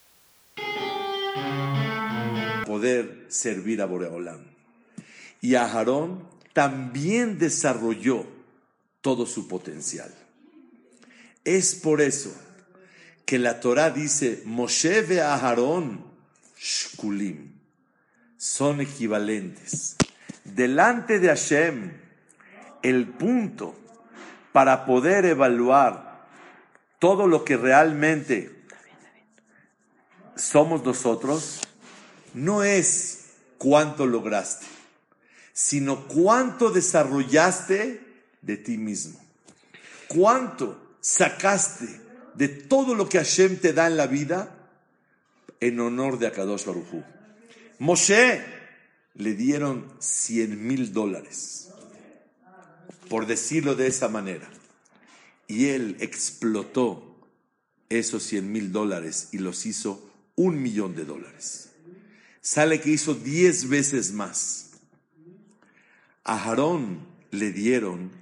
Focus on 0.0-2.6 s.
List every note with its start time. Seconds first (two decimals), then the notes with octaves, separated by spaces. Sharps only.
0.58 G#4
0.77 G4
1.36 C#3
1.76 A3
2.10 A#2
2.35 A3